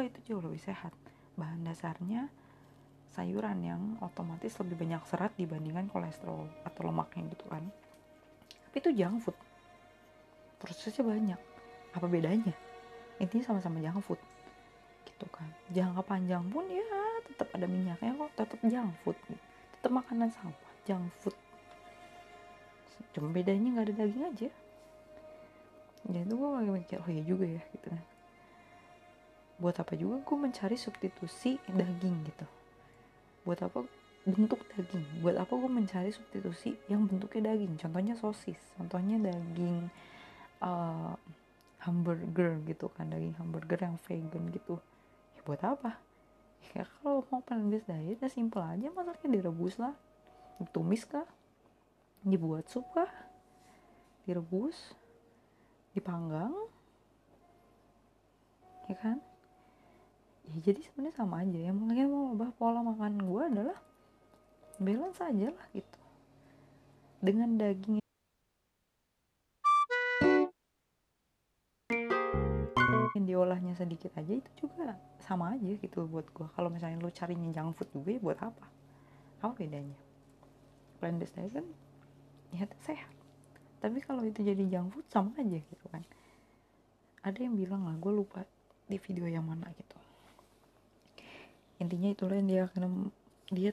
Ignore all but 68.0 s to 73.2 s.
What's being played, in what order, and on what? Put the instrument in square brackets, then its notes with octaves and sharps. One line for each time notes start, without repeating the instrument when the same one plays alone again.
[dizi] D6
B4
[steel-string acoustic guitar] D4 F#4
[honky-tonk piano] A#3 [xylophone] C7 D7
[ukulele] G4 G#4 C5
[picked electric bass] C#2
[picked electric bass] B2 [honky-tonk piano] C6 C#6 [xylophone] F#6 C7 G7
[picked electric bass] B2 A3